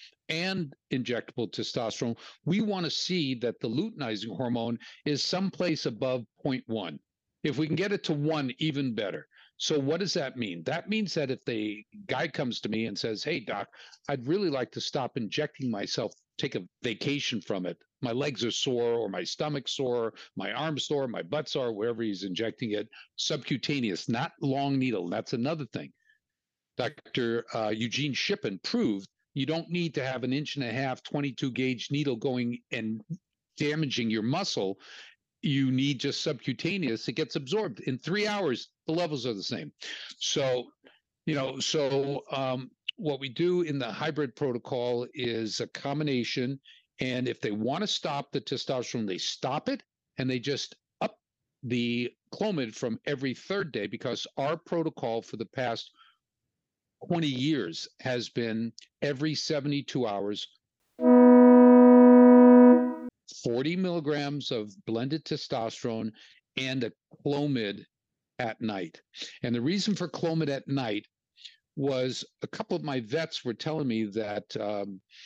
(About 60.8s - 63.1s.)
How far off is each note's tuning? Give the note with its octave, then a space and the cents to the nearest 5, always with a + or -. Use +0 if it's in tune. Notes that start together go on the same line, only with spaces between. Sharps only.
B3 +0 D#4 +40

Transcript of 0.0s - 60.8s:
and injectable testosterone, we want to see that the luteinizing hormone is someplace above 0.1. If we can get it to one, even better. So what does that mean? That means that if the guy comes to me and says, "Hey doc, I'd really like to stop injecting myself, take a vacation from it. My legs are sore or my stomach sore, my arms sore, my butt sore, wherever he's injecting it, subcutaneous, not long needle. That's another thing. Dr. Uh, Eugene Shippen proved you don't need to have an inch and a half 22 gauge needle going and damaging your muscle. You need just subcutaneous it gets absorbed. In three hours the levels are the same. So you know so um, what we do in the hybrid protocol is a combination and if they want to stop the testosterone they stop it and they just up the clomid from every third day because our protocol for the past 20 years has been every 72 hours